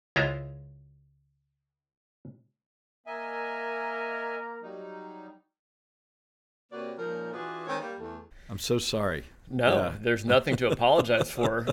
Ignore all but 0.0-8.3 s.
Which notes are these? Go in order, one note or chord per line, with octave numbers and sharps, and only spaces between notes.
C#2 G#3 E4 F4 C5 A#5
A#3 A#4 D#5 E5 G#5
F#3 G3 D#4
C3 A#3 F#4 B4 C#5 D5
A#2 F3 G#3 C#4 D#4 A#4
E3 D4 F4 F#4 G#4 B4
D#3 G#3 C4 B4 C#5
G3 A#3
E2 A3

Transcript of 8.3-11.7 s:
I'm so sorry. No, Yeah. there's nothing to apologize for.